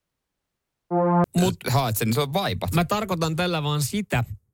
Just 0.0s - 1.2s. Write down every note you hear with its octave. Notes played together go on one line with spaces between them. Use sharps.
F3